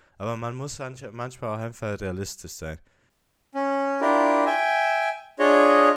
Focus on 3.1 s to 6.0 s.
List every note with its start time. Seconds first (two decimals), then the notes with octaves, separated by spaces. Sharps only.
3.55 C#4
4.01 D4 E4 F4 G4 A#4
4.46 E5 G5 G#5
5.39 D4 F4 G#4 C#5 D#5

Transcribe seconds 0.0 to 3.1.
Aber man muss manchmal auch einfach realistisch sein.